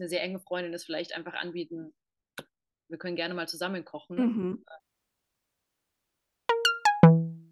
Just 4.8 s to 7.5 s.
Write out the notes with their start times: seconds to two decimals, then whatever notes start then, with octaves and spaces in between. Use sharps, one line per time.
6.49 A#4
6.65 F6
6.85 G#5
7.03 E3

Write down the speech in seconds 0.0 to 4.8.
eine sehr enge Freundin ist, vielleicht einfach anbieten, wir können gerne mal zusammen kochen. Mhm.